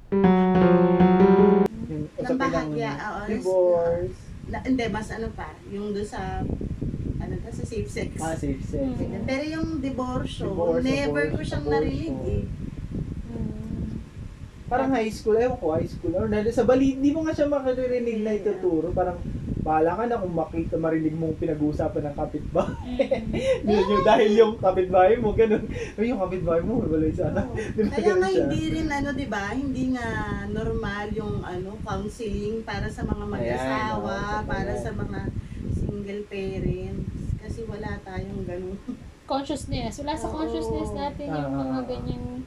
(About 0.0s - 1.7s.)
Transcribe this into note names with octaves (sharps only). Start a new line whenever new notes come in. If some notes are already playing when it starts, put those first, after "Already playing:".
G3
F#3
F#3
F3
F#3
G3
G#3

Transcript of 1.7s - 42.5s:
yung ng usapin ng bahagya, oo, divorce, Na, hindi, mas ano pa, yung doon sa, ano to, sa safe sex. ah, safe sex. Mm. Pero yung divorce, Divorce, never ko siyang narinig eh. Parang high school, ewan ko, high school. Or nalo sa bali, di mo nga siya makaririnig na ituturo. Parang, bahala ka na kung makita, marinig mong pinag-uusapan ng kapitbahay. Mm. Yun yung, dahil yung kapitbahay mo, ganun. Ay, yung kapitbahay mo, wala sa anak. Oo. Di ba Kaya nga hindi rin ano 'di ba? Hindi nga normal yung ano counseling para sa mga mag-asawa, Ayan, oo, para sa mga single parents kasi wala tayong ganun. Consciousness. Wala sa Oo. consciousness natin yung Ah. mga ganyang...